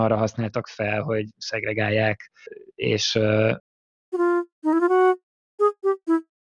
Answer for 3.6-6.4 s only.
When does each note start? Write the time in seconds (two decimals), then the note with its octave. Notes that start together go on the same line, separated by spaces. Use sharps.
4.12 F#4
4.18 F4
4.64 D#4
4.73 E4
4.81 F4
4.89 F#4
5.59 G#4
5.84 G4
6.07 E4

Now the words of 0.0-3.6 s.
arra használtak fel, hogy szegregálják és